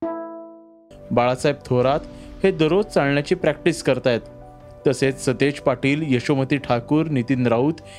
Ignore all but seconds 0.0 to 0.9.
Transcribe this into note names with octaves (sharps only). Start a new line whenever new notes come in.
E4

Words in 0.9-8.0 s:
बाळासाहेब थोरात हे दररोज चालण्याची प्रॅक्टिस करतायत. तसेच सतेज पाटील यशोमती ठाकूर नितीन राऊत